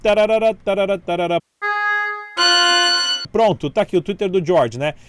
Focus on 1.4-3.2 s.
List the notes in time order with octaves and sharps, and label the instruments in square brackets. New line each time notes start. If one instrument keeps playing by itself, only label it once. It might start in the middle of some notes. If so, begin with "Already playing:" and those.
[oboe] G#4
[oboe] F4 [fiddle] F#6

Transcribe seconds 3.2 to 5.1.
Pronto, tá aqui o Twitter do George, né?